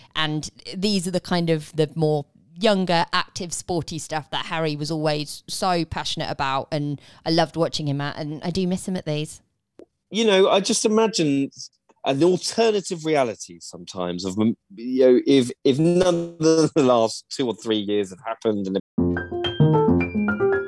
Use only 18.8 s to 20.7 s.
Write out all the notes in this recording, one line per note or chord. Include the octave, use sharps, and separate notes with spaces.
F2
G6
F4
G7
D#3
A4
F2
D7
G#3
F6
G4
G#6